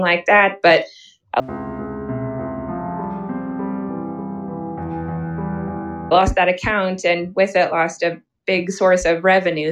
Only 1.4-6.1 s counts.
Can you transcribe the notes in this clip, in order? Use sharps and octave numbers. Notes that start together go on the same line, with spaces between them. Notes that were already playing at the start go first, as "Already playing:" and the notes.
Already playing: C3
C#2
C#2
C3
C#2
F3
G3
C4
G3
E3
G3
E3
E2
E2
G3
E2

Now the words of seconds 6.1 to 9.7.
lost that account and with it lost a big source of revenue.